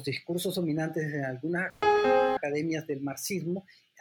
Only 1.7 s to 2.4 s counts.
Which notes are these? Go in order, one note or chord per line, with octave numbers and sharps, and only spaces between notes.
G#4
C4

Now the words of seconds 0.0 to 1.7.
discursos dominantes en algunas